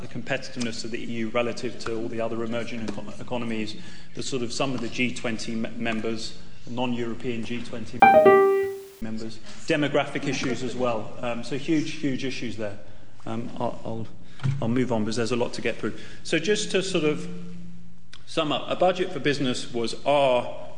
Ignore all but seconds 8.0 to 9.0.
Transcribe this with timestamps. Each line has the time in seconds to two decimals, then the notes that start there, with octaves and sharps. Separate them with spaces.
8.02 G5
8.14 D#5
8.26 G4